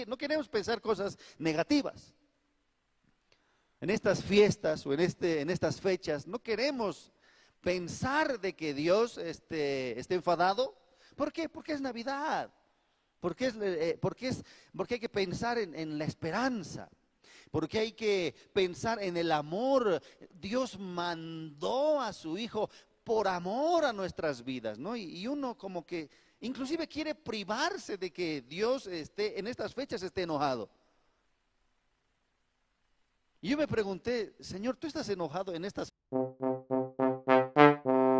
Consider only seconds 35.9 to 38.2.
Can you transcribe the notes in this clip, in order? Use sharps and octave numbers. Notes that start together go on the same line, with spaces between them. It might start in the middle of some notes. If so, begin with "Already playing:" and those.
C3
C3
C3
C3
C3
D3
C3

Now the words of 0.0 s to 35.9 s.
no queremos pensar cosas negativas. En estas fiestas o en, este, en estas fechas no queremos pensar de que Dios este, esté enfadado. ¿Por qué? Porque es Navidad. Porque, es, eh, porque, es, porque hay que pensar en, la esperanza porque hay que pensar en el amor. Dios mandó a su Hijo por amor a nuestras vidas, ¿no? Y, uno como que inclusive quiere privarse de que Dios esté en estas fechas esté enojado. Y yo me pregunté, Señor, ¿tú estás enojado en estas